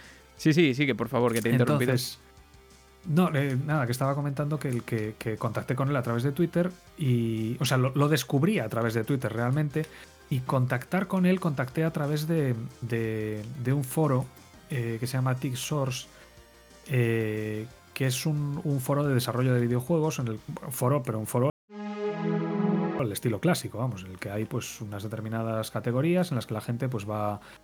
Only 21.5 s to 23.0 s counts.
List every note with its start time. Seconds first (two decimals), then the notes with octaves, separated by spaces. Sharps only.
21.68 G#3 G#4
22.06 E3 E4
22.43 F#3 F#4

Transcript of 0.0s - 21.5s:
Sí, sí, sí, que por favor, que te interrumpirás. No, eh, nada, que estaba comentando que, el que, que, contacté con él a través de Twitter y, o sea, lo, lo, descubrí a través de Twitter realmente y contactar con él, contacté a través de, de, un foro eh, que se llama TICSource, eh, que es un, foro de desarrollo de videojuegos, en el foro, pero un foro